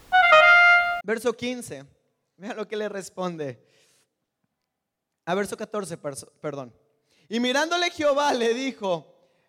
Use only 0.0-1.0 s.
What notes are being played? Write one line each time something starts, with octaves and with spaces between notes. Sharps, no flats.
F#5
F5
D#5
F5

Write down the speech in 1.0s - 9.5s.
Verso 15, mira lo que le responde. A verso 14, perdón. Y mirándole Jehová le dijo,